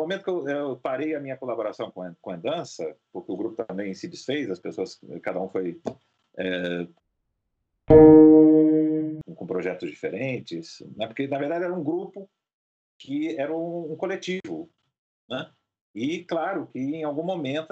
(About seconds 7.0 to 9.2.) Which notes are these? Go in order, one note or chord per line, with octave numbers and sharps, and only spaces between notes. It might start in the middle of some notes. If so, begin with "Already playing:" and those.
D#3